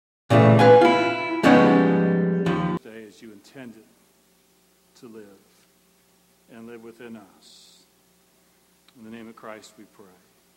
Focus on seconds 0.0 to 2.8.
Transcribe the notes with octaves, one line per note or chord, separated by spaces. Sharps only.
A#2 C#3 E3 A3
B4 F5 G#5
E4 F4
F3 G3 G#3 B3 C#4 D#4
D#2 F3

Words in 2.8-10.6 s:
day as you intended to live and live within us. In the name of Christ we pray.